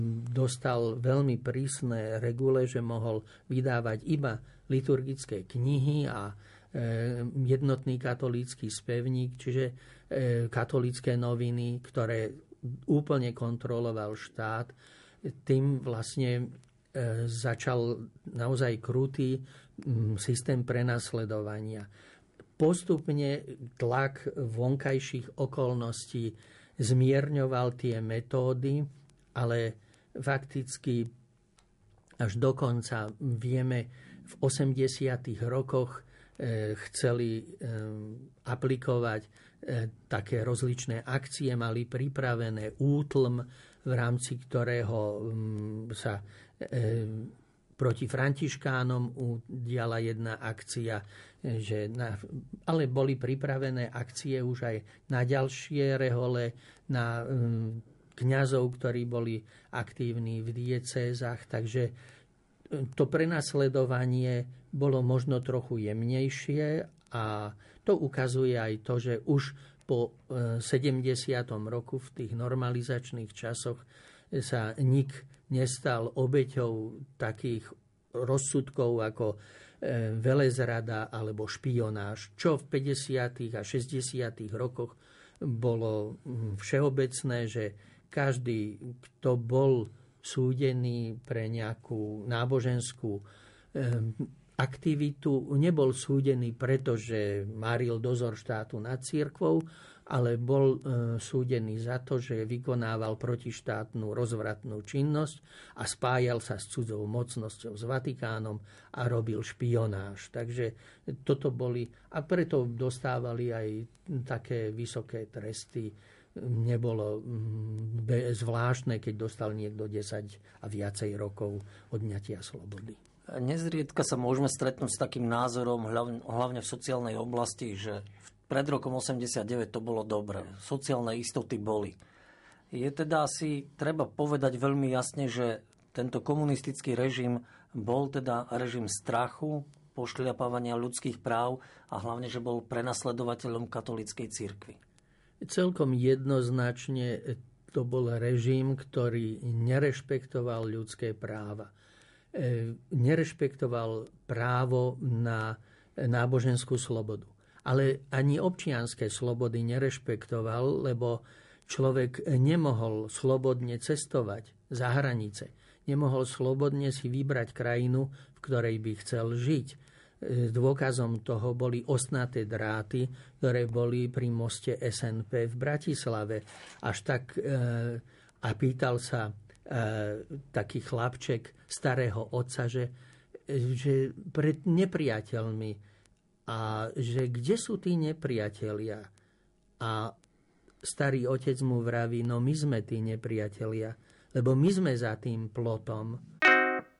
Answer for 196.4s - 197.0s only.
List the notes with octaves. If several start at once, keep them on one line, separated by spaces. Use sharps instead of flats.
C4 D#4 F#4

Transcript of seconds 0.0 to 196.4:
dostal veľmi prísne regule, že mohol vydávať iba liturgické knihy a jednotný katolícky spevník, čiže katolícké noviny, ktoré úplne kontroloval štát, tým vlastne e, začal naozaj krutý systém prenasledovania. Postupne tlak vonkajších okolností zmierňoval tie metódy, ale fakticky až dokonca vieme v 80. rokoch chceli e, aplikovať E, také rozličné akcie mali pripravené, útlm, v rámci ktorého mm, sa proti Františkánom udiala jedna akcia, že na, ale boli pripravené akcie už aj na ďalšie rehole, na kňazov, ktorí boli aktívni v diecézach, takže to prenasledovanie bolo možno trochu jemnejšie, a to ukazuje aj to, že už po 70. E, roku v tých normalizačných časoch sa nik nestal obeťou takých rozsudkov ako e, velezrada alebo špionáž, čo v 50. a 60. rokoch bolo všeobecné, že každý, kto bol súdený pre nejakú náboženskú e, aktivitu nebol súdený, pretože maril dozor štátu nad církvou, ale bol e, súdený za to, že vykonával protištátnu rozvratnú činnosť a spájal sa s cudzou mocnosťou, s Vatikánom a robil špionáž. Takže toto boli, a preto dostávali aj také vysoké tresty. Nebolo mm, zvláštne, keď dostal niekto 10 a viacej rokov odňatia slobody. Nezriedka sa môžeme stretnúť s takým názorom, hlavne v sociálnej oblasti, že pred rokom 89 to bolo dobre. Sociálne istoty boli. Je teda asi treba povedať veľmi jasne, že tento komunistický režim bol teda režim strachu, pošliapávania ľudských práv a hlavne, že bol prenasledovateľom katolíckej cirkvi. Celkom jednoznačne to bol režim, ktorý nerešpektoval ľudské práva. E, nerešpektoval právo na náboženskú slobodu. Ale ani občianské slobody nerešpektoval, lebo človek nemohol slobodne cestovať za hranice. Nemohol slobodne si vybrať krajinu, v ktorej by chcel žiť. E, dôkazom toho boli osnaté dráty, ktoré boli pri moste SNP v Bratislave. Až tak e, a pýtal sa taký chlapček starého otca, že, že pred nepriateľmi a že kde sú tí nepriatelia? A starý otec mu vraví, no my sme tí nepriatelia, lebo my sme za tým plotom.